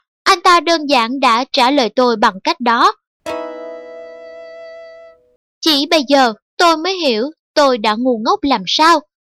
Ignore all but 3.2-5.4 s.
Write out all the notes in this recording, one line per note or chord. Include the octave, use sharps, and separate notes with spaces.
C#4 D#4 E4 B4 D#5 E5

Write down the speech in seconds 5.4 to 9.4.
Chỉ bây giờ tôi mới hiểu tôi đã ngu ngốc làm sao.